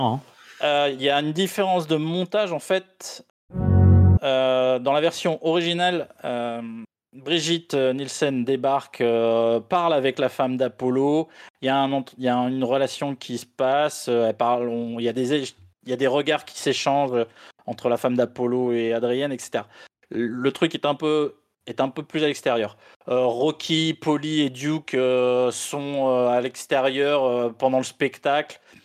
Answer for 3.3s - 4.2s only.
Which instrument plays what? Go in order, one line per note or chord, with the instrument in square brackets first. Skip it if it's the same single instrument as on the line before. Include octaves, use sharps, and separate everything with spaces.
[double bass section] F#1 C2 F#3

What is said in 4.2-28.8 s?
Euh, dans la version originale, euh, Brigitte euh, Nielsen débarque, euh, parle avec la femme d'Apollo. Il y a, une relation qui se passe. euh, il, y a des, regards qui s'échangent entre la femme d'Apollo et Adrienne, etc. Le truc est un peu, plus à l'extérieur. Rocky, Polly et Duke sont à l'extérieur pendant le spectacle.